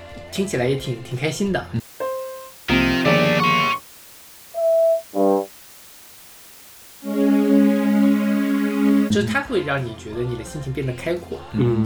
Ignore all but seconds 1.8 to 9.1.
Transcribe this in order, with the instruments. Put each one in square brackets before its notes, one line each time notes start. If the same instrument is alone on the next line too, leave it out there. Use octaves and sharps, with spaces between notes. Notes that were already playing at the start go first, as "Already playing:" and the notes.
[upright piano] C5
[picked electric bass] C2 A#3 [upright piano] C3 F3 [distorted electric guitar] D#3
[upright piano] G1 D#2 G#4 [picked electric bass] D#3 F3 [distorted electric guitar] A3 D4 [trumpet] D5
[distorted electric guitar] F#5 C6 [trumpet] C#6
[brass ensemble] E5
G2
[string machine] G#3 C#4